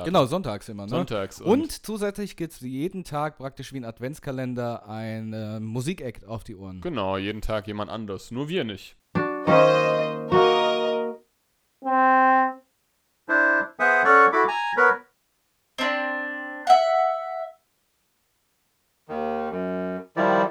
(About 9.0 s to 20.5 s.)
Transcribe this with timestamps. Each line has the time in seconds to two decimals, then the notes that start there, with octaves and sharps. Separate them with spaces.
9.15 D4 F#4
9.47 D#3 A#3 C#4 C5 D#5
10.32 A#3 F#4 A#4 D#5
11.85 C4
13.29 D4 E4 C5
13.79 B3 G#4 C5 E5 F#5 D#6
14.04 C#4 A4 C#5 D5 F#5 C#6
14.32 E4 F#4 A4 B5 D6
14.48 G#5 A#5
14.77 B3 A#4 B4 C#5 B5
15.78 C4 D4
16.67 E5 F#5
19.09 D#2 D#3
19.51 F#2
20.17 D#3 F3 G3 E4 D5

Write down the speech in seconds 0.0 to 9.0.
Genau, sonntags immer, ne? Sonntags. Und, und zusätzlich gibt es jeden Tag praktisch wie ein Adventskalender ein äh, Musikakt auf die Ohren. Genau, jeden Tag jemand anders. Nur wir nicht.